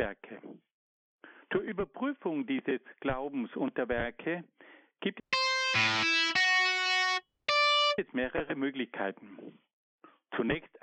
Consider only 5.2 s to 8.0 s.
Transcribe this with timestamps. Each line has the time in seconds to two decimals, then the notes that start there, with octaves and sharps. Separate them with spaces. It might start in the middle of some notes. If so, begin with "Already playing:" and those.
5.33 C5
5.75 A2
6.02 E4
6.36 F#4
7.49 D5